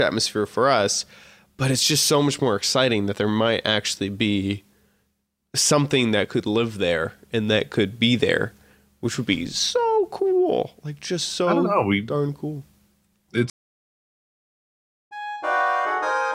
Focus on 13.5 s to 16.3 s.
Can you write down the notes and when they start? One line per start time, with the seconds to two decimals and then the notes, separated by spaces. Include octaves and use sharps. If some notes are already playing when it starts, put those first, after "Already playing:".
15.12 G#5
15.43 D#4 F#4 B4 D5 F5 G5
15.86 F#4 G#4 A4 F#5
16.02 D#4 A#4 C5 G#5 D#6